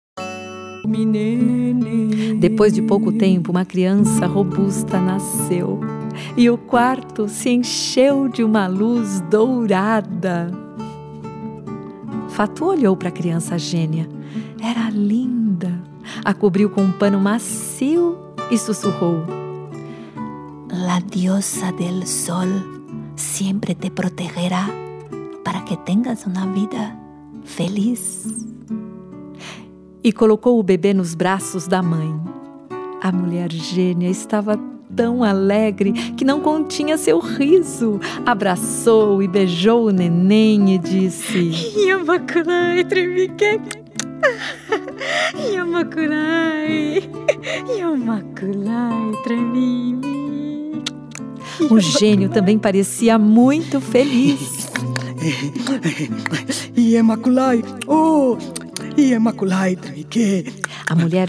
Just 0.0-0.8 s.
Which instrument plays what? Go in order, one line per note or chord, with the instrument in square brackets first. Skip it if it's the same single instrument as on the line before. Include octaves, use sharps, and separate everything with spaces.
[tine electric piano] G2 A3 [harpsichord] F#3 [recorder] F#4 [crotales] E6 E7